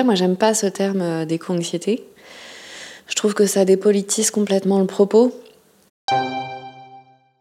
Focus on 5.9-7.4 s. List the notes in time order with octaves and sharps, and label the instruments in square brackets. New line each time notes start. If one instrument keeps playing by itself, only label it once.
[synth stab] C3 G5